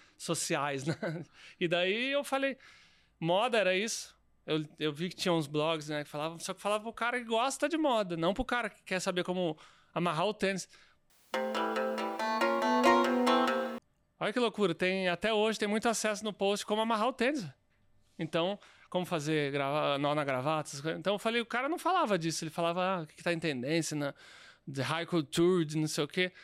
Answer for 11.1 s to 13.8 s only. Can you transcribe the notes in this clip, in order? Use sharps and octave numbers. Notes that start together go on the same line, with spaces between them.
C3 A3
E3 G3
C3
E3 G3
A3 A#3
C#4 F4 A#4
A3 B3
C#4 F4 A#4
C3 B3
E3 A3 C4
C3 A#3